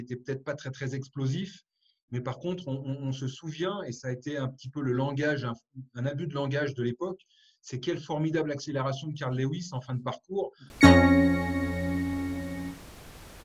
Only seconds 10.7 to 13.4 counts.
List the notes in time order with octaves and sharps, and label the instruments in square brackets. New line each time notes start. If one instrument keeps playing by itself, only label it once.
[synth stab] F2 C#4 A#6 C#7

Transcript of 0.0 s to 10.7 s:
était peut-être pas très très explosif. Mais par contre, on, se souvient, et ça a été un petit peu le langage, un abus de langage de l'époque, c'est quelle formidable accélération de Carl Lewis en fin de parcours,